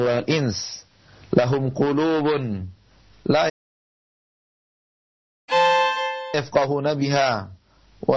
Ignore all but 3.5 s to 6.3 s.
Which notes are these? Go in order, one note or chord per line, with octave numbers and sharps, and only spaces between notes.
C5 A5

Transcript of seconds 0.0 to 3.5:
wal ins." lahum qulubun la